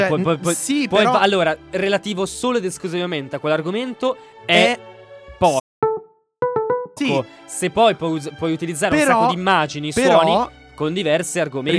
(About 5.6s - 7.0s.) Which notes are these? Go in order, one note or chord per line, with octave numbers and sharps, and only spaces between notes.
A4
B4
A4
B4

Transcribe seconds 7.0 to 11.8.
sì. Se poi puoi, puoi utilizzare Però- un sacco di immagini, però suoni con diversi argomenti.